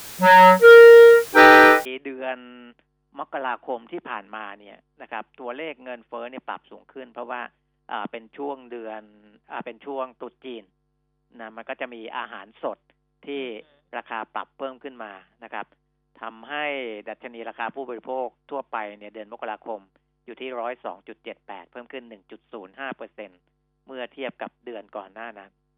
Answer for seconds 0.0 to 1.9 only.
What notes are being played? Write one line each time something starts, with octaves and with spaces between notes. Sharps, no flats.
F#3
A#4
D#4 G4 A4 B4 D#5 G5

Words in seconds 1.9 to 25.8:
เดือนมกราคมที่ผ่านมาเนี่ยนะครับ ตัวเลขเงินเฟ้อเนี่ยปรับสูงขึ้น เพราะว่าเป็นช่วงเดือนอเป็นช่วงตรุษจีนนะมันก็จะมีอาหารสดที่ราคาปรับเพิ่มขึ้นมานะครับทำให้ดัชนีราคาผู้บริโภคทั่วไปเนี่ยเดือนมกราคมอยู่ที่ร้อยสองจุดเจ็ดแปดเพิ่มขึ้นหนึ่งจุดศูนย์ห้าเปอร์เซ็นเมื่อเทียบกับเดือนก่อนหน้านั้น